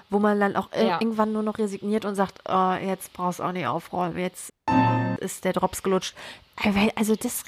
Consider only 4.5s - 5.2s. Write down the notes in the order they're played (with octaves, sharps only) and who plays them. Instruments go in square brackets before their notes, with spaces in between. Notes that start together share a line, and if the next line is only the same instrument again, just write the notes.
[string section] A#2 F#3 C4 D#4 [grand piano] A5